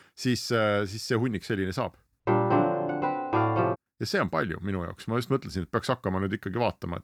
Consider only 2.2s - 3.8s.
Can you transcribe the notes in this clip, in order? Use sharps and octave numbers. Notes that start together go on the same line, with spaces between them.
A#2 G3 D4
D3 F3 F#3 C4
F#5
C4 B4
A2 F#4 D5 F5
C3 F3 C#4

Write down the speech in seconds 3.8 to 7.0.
ja see on palju minu jaoks, ma just mõtlesin, et peaks hakkama nüüd ikkagi vaatama,